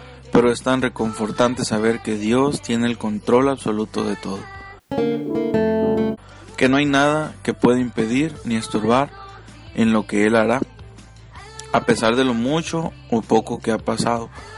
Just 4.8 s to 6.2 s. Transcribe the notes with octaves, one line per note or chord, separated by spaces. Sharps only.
C#4
D3 A#3
A3 E4
A#3
F2 A3
C#3 G3 C#4 F4
A3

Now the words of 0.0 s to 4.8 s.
pero es tan reconfortante saber que Dios tiene el control absoluto de todo,